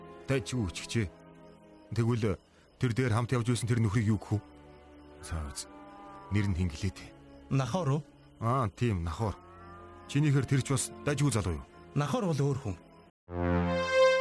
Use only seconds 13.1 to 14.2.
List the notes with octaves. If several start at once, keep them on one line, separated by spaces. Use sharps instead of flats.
F2
C5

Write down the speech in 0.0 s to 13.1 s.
Дайчгүй үчгчээ. Тэгвэл тэр дээр хамт явж байсан тэр нөхрийг юу гэх вэ? Саац. Нэр нь хинглээд. нахаар уу? Аа, тийм нахор. Чинийхэр тэрч бас дажгүй залуу юу? Нахор бол өөр хүн.